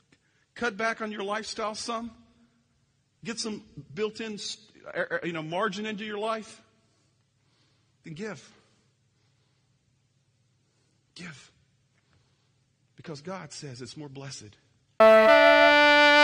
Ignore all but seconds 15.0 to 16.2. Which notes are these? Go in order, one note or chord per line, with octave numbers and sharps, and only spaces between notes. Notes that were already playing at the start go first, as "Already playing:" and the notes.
Already playing: A3 E5
D4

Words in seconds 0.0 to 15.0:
cut back on your lifestyle some, get some built in, you know, margin into your life, then give. Give. Because God says it's more blessed